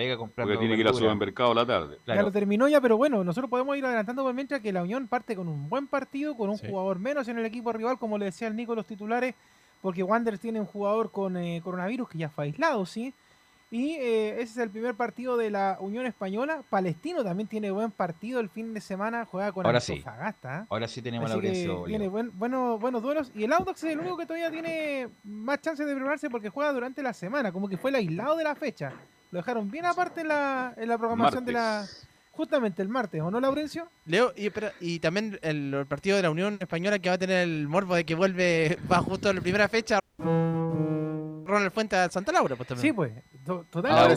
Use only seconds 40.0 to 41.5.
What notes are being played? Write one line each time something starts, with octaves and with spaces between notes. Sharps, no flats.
E3
D#3